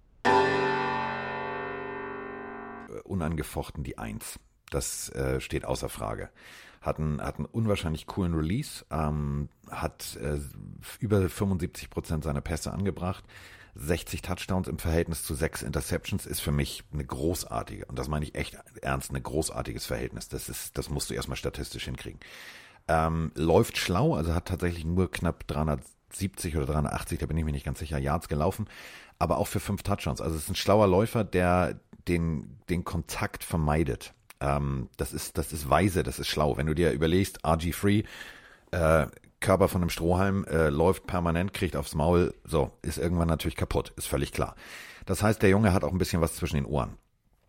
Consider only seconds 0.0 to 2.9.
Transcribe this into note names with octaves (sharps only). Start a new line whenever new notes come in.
F#1 G4 B4 A5 A6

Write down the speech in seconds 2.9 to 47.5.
unangefochten die 1. Das äh, steht außer Frage. Hat einen, hat einen unwahrscheinlich coolen Release, ähm, hat äh, über 75 Prozent seiner Pässe angebracht. 60 Touchdowns im Verhältnis zu 6 Interceptions ist für mich eine großartige, und das meine ich echt ernst, ein großartiges Verhältnis. Das ist, das musst du erstmal statistisch hinkriegen. Ähm, läuft schlau, also hat tatsächlich nur knapp 370 oder 380, da bin ich mir nicht ganz sicher, Yards gelaufen, aber auch für fünf Touchdowns. Also es ist ein schlauer Läufer, der den, den Kontakt vermeidet. Ähm, das ist, das ist weise, das ist schlau. Wenn du dir überlegst, RG3, äh, Körper von einem Strohhalm, äh, läuft permanent, kriegt aufs Maul, so, ist irgendwann natürlich kaputt, ist völlig klar. Das heißt, der Junge hat auch ein bisschen was zwischen den Ohren.